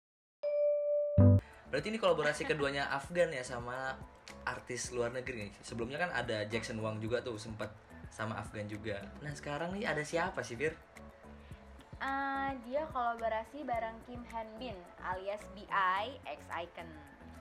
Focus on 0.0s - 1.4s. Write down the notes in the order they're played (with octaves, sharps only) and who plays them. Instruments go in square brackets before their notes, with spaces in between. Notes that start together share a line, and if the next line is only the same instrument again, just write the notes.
[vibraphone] D5
[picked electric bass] G2 B3